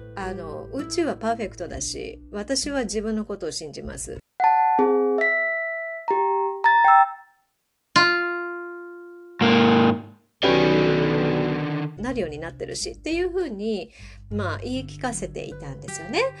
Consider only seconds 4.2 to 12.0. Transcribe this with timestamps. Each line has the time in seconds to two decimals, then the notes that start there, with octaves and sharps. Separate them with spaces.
4.40 F#5 A5
4.79 C4 G#4
5.18 E5 B6
6.08 G4 A#5
6.64 A#5 A6
6.84 G5 E6
7.96 F4
9.41 G#2 A#3
10.43 B1 D3 D#3 C#4 F#4 G4 B4 D5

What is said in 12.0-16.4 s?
なるようになってるしっていうふうにまあ言い聞かせていたんですよね。